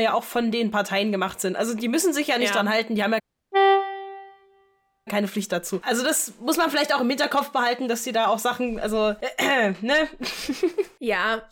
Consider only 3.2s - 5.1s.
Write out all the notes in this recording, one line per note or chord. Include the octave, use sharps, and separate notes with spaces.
G4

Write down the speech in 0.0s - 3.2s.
ja auch von den Parteien gemacht sind. Also die müssen sich ja nicht ja. dran halten, die haben ja